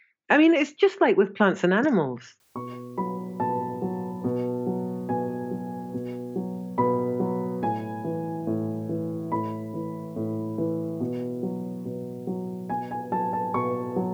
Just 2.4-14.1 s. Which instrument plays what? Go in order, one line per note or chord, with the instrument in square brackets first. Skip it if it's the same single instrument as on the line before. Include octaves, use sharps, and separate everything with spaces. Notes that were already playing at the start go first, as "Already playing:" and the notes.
[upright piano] B2 C#6
F#3 B5
B2 A5
F#3
B2
F#3
B2 G#5
F#3
B2
F#3
B2 B5
F#3
A2 G#5
E3
A2
E3
A2 B5
E3
A2
E3
B2
F#3
B2
F#3
B2 G#5
G#5
F#3 A5
A5
B2 C#6
F#3